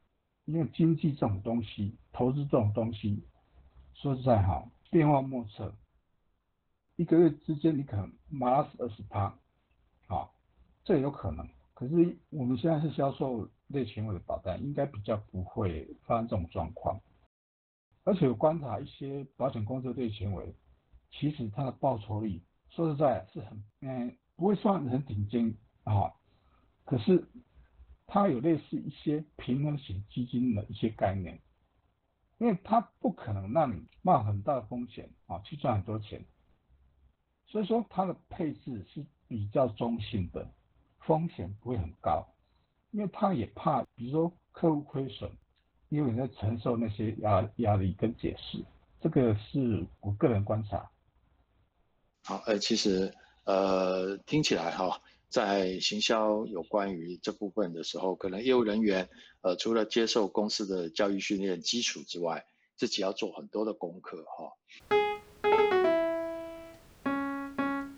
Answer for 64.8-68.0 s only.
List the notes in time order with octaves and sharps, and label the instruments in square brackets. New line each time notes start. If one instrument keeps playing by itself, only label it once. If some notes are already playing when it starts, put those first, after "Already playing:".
[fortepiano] G#4
G#4
A4
G#4
F#4
E4
C#4
C#4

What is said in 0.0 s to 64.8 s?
因为经济这种东西，投资这种东西，说实在哈，变化莫测，一个月之间你可能马上是二十趴，好，这也有可能。可是我们现在是销售类全委的保单，应该比较不会发生这种状况。而且我观察一些保险公司的类全委，其实它的报酬率说实在是很，嗯，不会算很顶尖啊。可是它有类似一些平衡型基金的一些概念，因为它不可能让你冒很大的风险啊去赚很多钱，所以说它的配置是比较中性的，风险不会很高，因为它也怕，比如说客户亏损，因为你在承受那些压压力跟解释，这个是我个人观察。好，呃，其实呃听起来哈。在行销有关于这部分的时候，可能业务人员呃除了接受公司的教育训练基础之外，自己要做很多的功课哈。